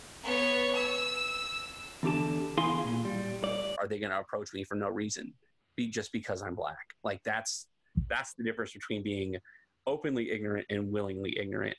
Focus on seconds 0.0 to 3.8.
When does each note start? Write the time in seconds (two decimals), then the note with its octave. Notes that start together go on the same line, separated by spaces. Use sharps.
0.23 B3 C#5
0.75 E6
2.03 E2 D3 G4 A5
2.58 E2 E4 G#4 F5 G#5 C6
2.85 A#2
3.05 G3
3.44 D5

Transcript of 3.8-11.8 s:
are they going to approach me for no reason? Be just because i'm black. Like that's that's the difference between being openly ignorant and willingly ignorant.